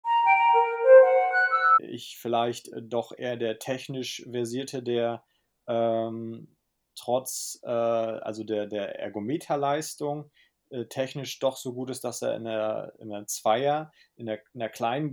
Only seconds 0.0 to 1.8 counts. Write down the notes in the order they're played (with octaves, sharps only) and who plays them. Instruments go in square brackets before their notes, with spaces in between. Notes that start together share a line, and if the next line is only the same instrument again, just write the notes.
[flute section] A#5
G5
A#5
A#4
C5
F#5
F#6
E6